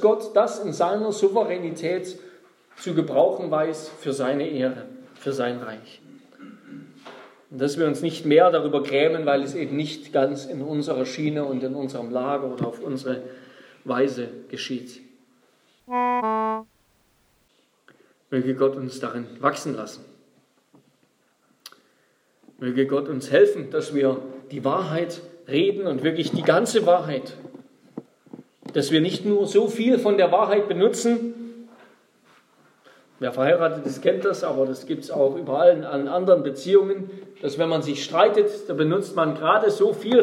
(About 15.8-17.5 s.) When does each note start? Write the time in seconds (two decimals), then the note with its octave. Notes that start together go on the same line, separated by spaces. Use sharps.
15.90 B3
16.23 A3